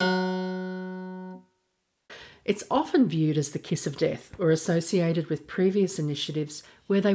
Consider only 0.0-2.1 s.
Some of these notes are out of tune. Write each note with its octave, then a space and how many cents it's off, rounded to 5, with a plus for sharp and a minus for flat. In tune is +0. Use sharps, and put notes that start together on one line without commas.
F#3 +0 F#5 -45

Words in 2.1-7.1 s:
It's often viewed as the kiss of death or associated with previous initiatives where they